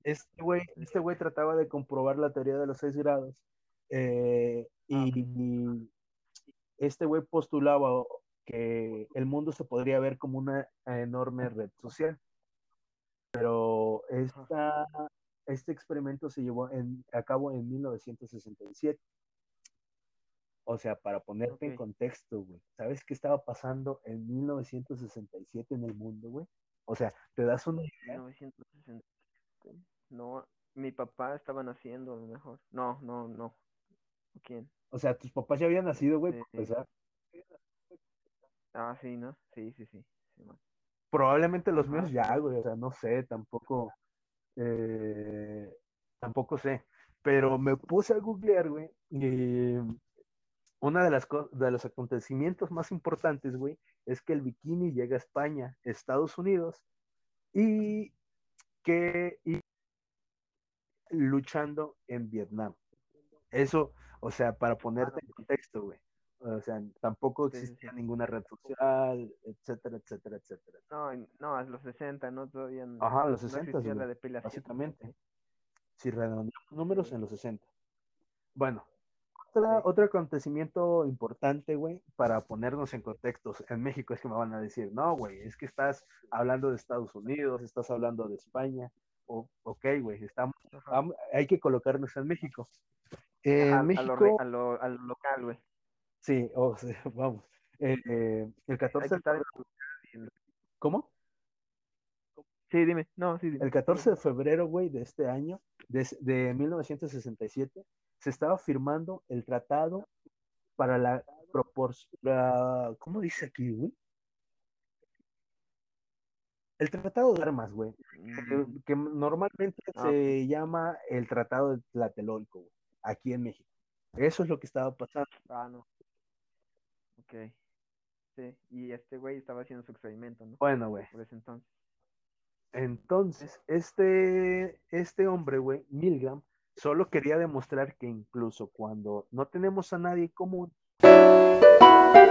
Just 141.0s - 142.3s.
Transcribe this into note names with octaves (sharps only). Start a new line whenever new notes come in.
F#3 D4 E4
B4 D5
E4 F#4 B5
G4 F5